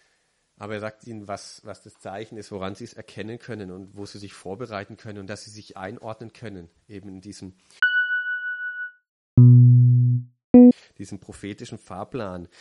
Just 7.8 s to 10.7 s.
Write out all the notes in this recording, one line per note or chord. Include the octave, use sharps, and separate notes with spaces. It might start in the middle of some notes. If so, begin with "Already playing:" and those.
F#6
B2
B3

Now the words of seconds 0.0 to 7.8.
Aber er sagt ihnen, was, was das Zeichen ist, woran sie es erkennen können und wo sie sich vorbereiten können und dass sie sich einordnen können, eben in diesem,